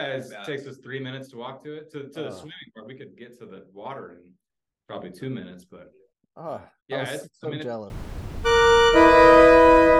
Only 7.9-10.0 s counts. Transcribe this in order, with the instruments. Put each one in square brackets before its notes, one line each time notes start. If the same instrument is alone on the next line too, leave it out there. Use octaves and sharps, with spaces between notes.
[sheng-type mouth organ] A#4 D6 F#6
E4 B4 D#5